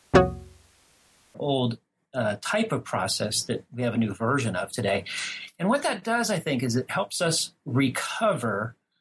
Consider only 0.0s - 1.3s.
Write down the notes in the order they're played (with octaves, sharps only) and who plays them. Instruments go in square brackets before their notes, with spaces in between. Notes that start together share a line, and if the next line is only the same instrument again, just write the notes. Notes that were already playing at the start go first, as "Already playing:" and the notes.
[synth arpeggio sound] C2 F2 A#3 F#4 C#5 D#6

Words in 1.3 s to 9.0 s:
old uh, type of process that we have a new version of today. And what that does, I think, is it helps us recover